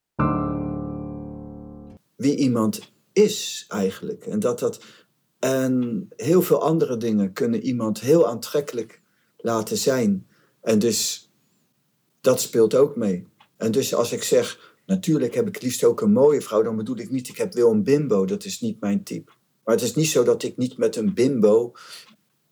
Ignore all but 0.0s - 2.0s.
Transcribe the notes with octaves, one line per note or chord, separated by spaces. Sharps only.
D1 D3 D#4 C6 D6 E6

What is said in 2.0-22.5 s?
wie iemand is eigenlijk. En dat dat en heel veel andere dingen kunnen iemand heel aantrekkelijk laten zijn. En dus dat speelt ook mee. En dus als ik zeg, natuurlijk heb ik liefst ook een mooie vrouw, dan bedoel ik niet, ik heb wil een bimbo, dat is niet mijn type. Maar het is niet zo dat ik niet met een bimbo